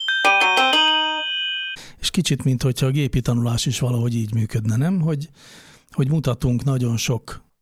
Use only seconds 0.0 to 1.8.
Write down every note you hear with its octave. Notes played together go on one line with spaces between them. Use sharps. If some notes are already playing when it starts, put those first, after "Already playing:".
Already playing: G7
G6
G3 D#7
F#3 G7
C4 G7
D#4 F#7
F#7